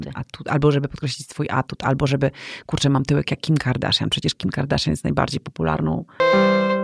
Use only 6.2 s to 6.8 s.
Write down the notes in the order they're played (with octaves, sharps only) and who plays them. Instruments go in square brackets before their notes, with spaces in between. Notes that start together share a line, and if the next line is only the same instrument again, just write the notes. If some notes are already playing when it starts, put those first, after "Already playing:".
Already playing: [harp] E3 [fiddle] C5
[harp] G3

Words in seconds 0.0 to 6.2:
Wiem, atut, albo żeby podkreślić swój atut, albo żeby, kurczę, mam tyłek jak Kim Kardashian. Przecież Kim Kardashian jest najbardziej popularną